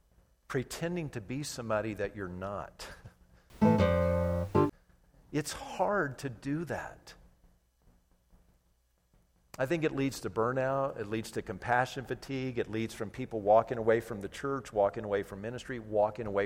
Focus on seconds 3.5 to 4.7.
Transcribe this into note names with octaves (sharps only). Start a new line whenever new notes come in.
A2 E3 F3 A3
F2 C5 D5
D3 F4 G4 A4